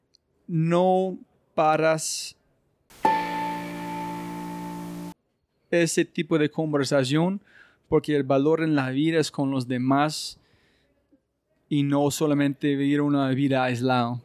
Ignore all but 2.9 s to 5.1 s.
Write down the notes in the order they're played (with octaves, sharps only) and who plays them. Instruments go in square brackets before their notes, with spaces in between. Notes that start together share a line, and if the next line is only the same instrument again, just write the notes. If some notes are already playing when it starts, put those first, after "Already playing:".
[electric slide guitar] F3 D4 F4 [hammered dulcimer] A5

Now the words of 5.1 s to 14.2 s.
ese tipo de conversación porque el valor en la vida es con los demás y no solamente vivir una vida aislada.